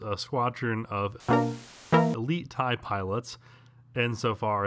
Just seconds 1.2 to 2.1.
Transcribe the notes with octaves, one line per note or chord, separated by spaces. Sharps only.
B2 A#3 D4 A#4
E3 A#3 E4 A#4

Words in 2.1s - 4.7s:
elite TIE pilots, insofar